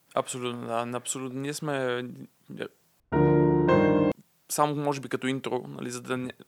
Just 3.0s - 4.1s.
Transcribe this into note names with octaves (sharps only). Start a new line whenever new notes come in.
D2 D3 F3 A#4
G2 D#3 C5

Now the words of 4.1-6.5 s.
само, може би, като интро, нали, за, да,